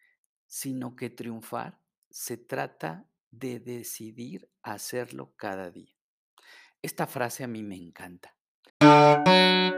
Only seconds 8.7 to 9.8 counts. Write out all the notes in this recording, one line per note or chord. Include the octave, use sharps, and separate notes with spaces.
D3
F#3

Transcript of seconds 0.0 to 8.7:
sino que triunfar se trata de decidir hacerlo cada día. Esta frase a mí me encanta.